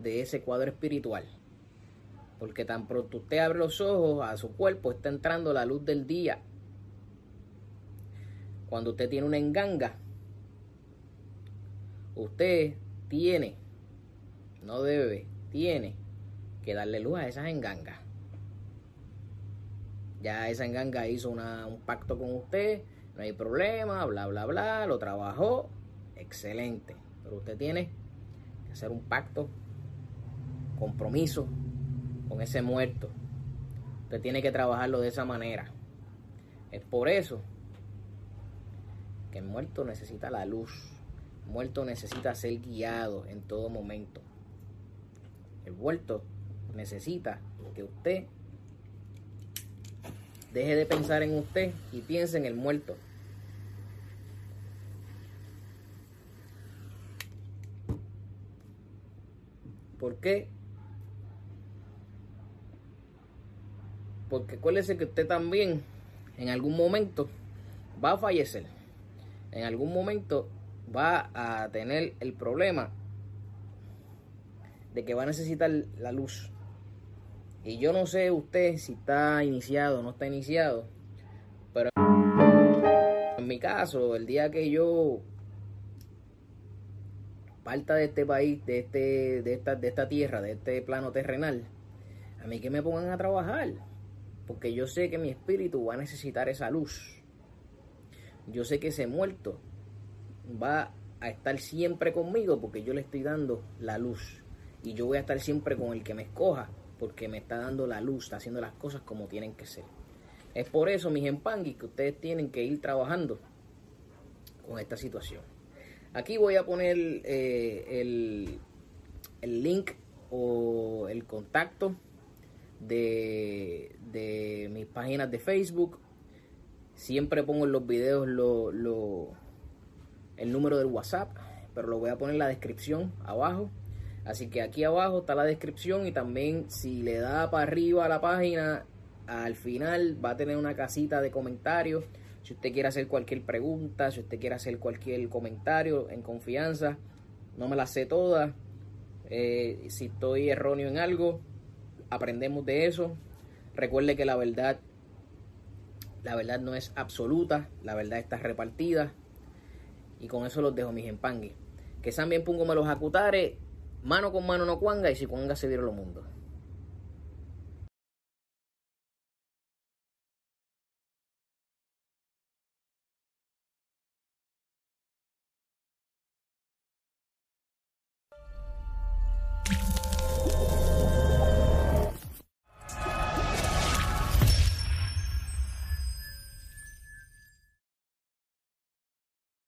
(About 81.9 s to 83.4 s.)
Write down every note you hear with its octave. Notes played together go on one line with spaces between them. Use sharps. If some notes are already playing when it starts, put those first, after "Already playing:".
G2 G#3
D#3 G#3 A3 D4 D5
G#4 D#5 G5